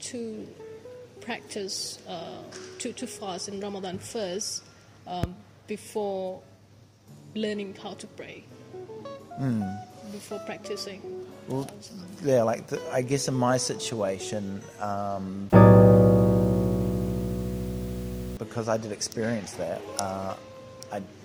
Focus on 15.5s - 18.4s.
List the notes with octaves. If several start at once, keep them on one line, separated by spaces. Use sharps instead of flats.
B1 A2 G4 C#5 D5 D#6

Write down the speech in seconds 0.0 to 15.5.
to practice uh, to to fast in Ramadan first um, before learning how to pray. Before practicing. Well, yeah, like the, I guess in my situation, um,